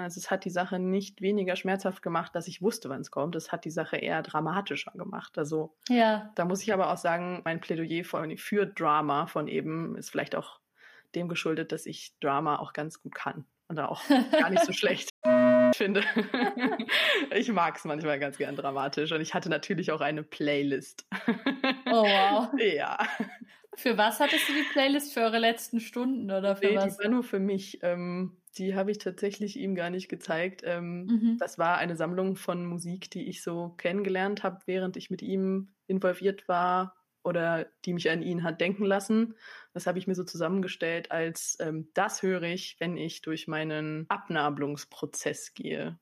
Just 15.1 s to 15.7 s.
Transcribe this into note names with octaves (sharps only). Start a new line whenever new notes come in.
B3 D#5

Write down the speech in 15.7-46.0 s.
finde. ich mag es manchmal ganz gern dramatisch und ich hatte natürlich auch eine Playlist. oh wow. Ja. Für was hattest du die Playlist? Für eure letzten Stunden oder für nee, was? Die war nur für mich. Ähm, die habe ich tatsächlich ihm gar nicht gezeigt. Ähm, mhm. Das war eine Sammlung von Musik, die ich so kennengelernt habe, während ich mit ihm involviert war oder die mich an ihn hat denken lassen. Das habe ich mir so zusammengestellt als ähm, das höre ich, wenn ich durch meinen Abnabelungsprozess gehe.